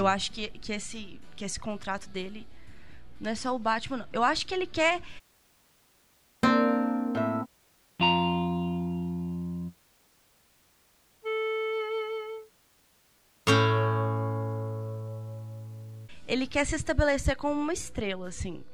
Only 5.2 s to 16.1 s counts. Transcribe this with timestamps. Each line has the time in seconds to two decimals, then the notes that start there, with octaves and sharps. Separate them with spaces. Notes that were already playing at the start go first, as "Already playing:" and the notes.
6.43 A#3 C4 D4 A#4
7.15 A2 E5
8.00 F2 F4 A#5
11.25 A4
13.47 A2 C#4 G5